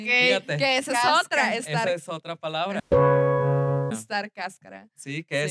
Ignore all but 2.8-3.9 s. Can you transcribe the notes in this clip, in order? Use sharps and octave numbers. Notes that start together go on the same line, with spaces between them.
C#3 B4 C#5
C#3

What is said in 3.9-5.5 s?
estar cáscara. Sí, que Sí.